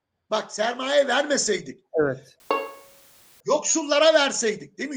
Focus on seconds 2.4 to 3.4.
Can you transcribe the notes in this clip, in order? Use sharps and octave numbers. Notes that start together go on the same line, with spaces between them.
C#5